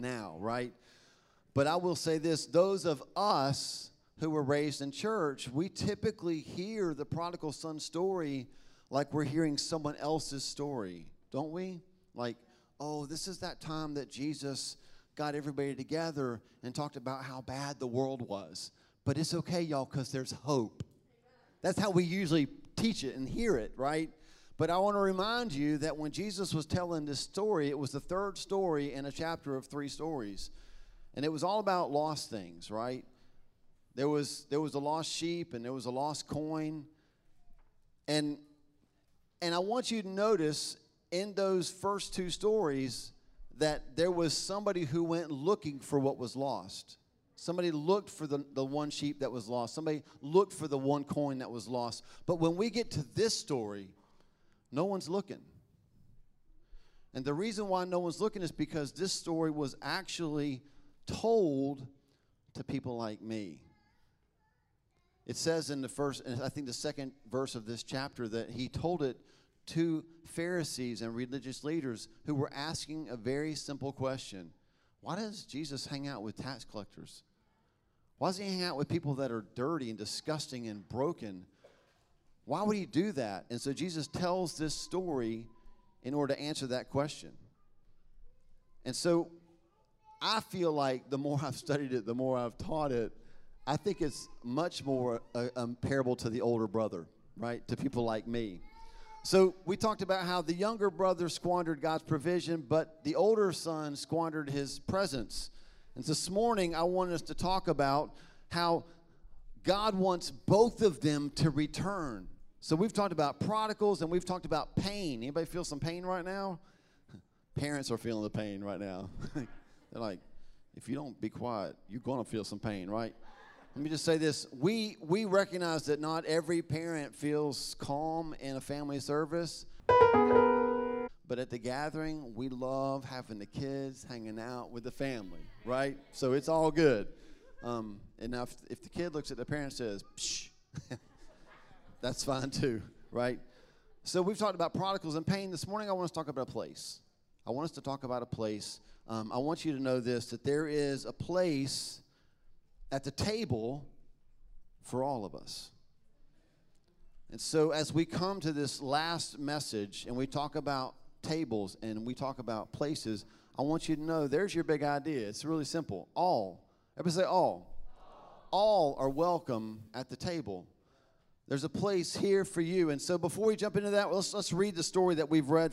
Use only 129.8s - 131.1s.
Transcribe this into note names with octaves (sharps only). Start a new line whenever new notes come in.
B4
A#4
B3 G#4
B4
A#4